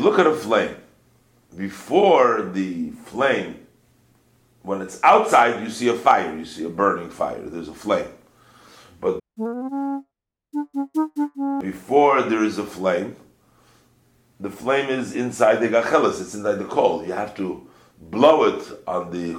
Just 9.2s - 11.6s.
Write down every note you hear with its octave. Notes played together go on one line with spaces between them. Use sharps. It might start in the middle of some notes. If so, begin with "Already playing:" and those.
A3
A#3
B3
C4
C#4
D4
C#4
D#4
D4
C#4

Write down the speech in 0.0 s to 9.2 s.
look at a flame, before the flame, when it's outside, you see a fire, you see a burning fire, there's a flame. But